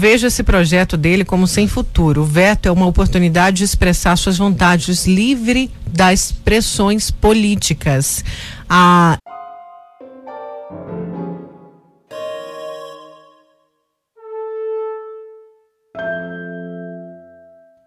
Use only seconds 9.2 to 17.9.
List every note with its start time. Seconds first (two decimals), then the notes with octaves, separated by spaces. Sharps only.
9.26 F5 F#5 C6 D#6
10.01 C4
10.26 A#4 D5 G5 A5
10.70 F#1 D#3 C#5
10.86 C2 D3 F3 A3 A4
11.12 E3 F3 G3 B3 C#4 G#4
12.11 D#3 C#5 D#5 C6 C#6
14.19 A4
15.95 F2 E5 G6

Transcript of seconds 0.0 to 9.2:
vejo esse projeto dele como sem futuro. O veto é uma oportunidade de expressar suas vontades livre das pressões políticas. Ah,